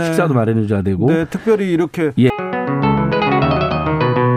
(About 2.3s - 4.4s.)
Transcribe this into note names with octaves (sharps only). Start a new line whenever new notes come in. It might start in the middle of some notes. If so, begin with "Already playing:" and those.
Already playing: G#4
F#3
B3
C#3
C#2 A4
E3
G#3 B4
G#4
C#3
F#4
D#2 E5
D#5
F#3 E5
D#2 D#5
D#3
B2 B4
B2